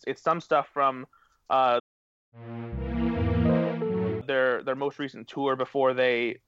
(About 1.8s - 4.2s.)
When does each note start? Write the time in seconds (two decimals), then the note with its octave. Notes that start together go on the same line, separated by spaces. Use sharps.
2.32 A#2
2.72 C2 E3 A#3
3.16 E2 G#2
3.45 C5 D#5
3.82 F#2 A2 F#3 A4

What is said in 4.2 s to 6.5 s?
their their most recent tour before they